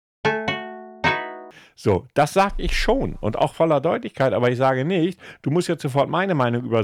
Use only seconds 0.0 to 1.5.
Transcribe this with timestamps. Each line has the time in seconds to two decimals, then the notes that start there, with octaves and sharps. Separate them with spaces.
0.25 A3 G#5
0.48 F#4
1.04 D#4 E4 F#4 B4